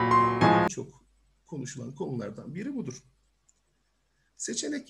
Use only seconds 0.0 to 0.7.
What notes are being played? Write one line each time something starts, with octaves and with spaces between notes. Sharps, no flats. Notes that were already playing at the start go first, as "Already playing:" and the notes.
Already playing: A#2 F#3 B5
C6
A2 F3 G#3 G#5